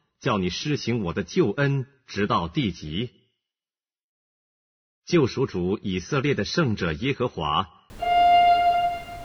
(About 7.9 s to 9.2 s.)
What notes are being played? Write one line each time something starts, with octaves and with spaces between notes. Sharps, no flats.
F5